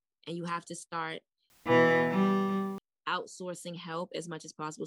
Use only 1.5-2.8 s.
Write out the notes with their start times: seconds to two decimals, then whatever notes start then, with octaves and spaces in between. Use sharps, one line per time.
1.67 B2 E3
2.10 G3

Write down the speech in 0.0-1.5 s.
And you have to start